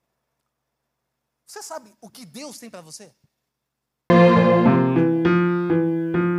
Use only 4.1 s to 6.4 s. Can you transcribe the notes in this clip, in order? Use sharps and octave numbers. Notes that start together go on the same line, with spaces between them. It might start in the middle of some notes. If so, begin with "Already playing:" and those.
Already playing: A2 F3 A#3 F4 C5
A#2
C3
E3
F3
E3
F3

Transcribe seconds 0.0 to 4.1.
Você sabe o que Deus tem para você?